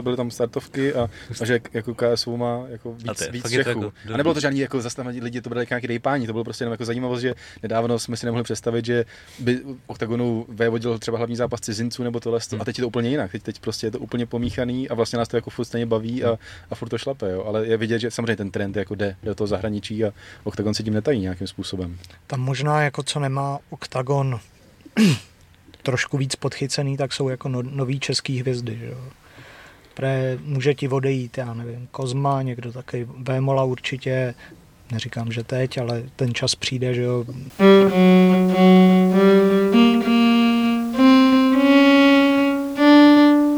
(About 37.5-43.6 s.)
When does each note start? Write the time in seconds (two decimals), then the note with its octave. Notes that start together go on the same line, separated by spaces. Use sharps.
37.60 G3
37.90 F#3
38.51 F#3
39.12 G3
39.73 A#3
40.03 A#3
40.96 C4
41.56 C#4
42.78 D4